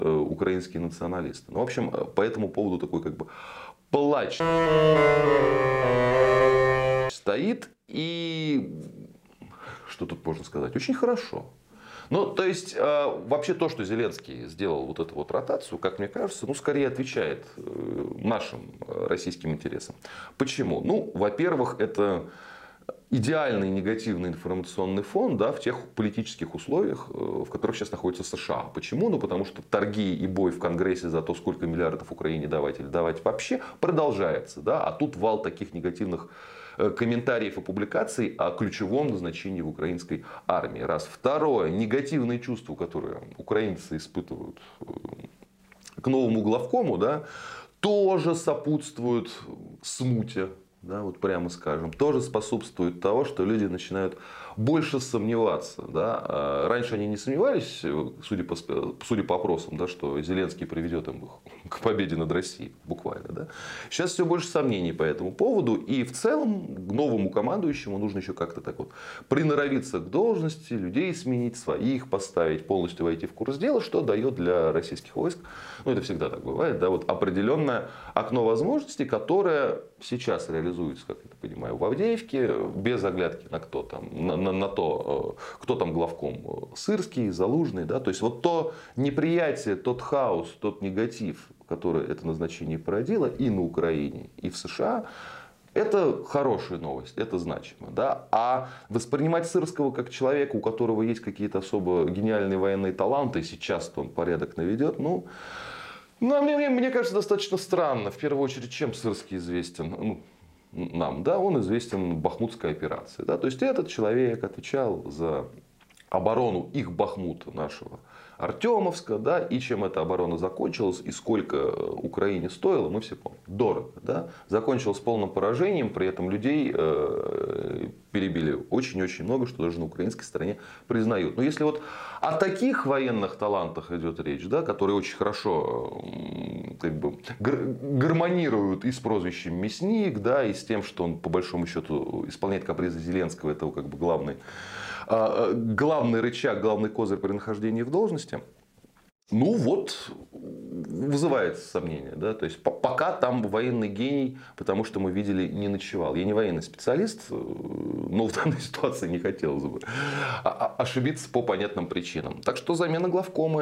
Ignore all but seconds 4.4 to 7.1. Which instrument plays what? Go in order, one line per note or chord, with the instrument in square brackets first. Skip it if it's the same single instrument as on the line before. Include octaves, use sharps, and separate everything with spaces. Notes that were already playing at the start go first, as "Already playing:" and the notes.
Already playing: [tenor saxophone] E3
D#3
D3
C#3
C3
B2
C3
C3